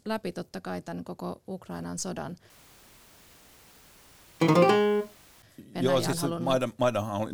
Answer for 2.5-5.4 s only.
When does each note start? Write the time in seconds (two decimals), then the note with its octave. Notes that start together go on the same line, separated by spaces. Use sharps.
4.41 E3
4.48 D#3
4.55 F3
4.62 G4
4.69 G#3